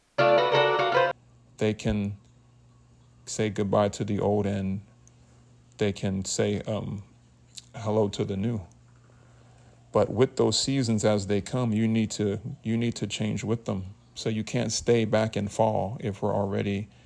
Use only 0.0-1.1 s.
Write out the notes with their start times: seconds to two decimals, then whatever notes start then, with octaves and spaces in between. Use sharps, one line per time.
0.18 A3 D4 F4 D5
0.38 F#4 A4 B4
0.52 D4 F#4 A4 A#4
0.79 F#4 F5
0.92 F4 B4 C5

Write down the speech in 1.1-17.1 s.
they can say goodbye to the old and they can say um, hello to the new. But with those seasons as they come, you need to you need to change with them. So you can't stay back in fall if we're already